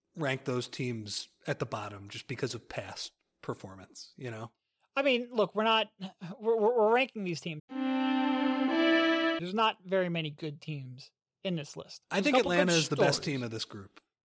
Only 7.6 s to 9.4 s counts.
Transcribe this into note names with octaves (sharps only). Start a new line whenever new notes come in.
C4 D4
E4 D5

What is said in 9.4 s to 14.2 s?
There's not very many good teams in this list. I There's a think Atlanta is the best team of this group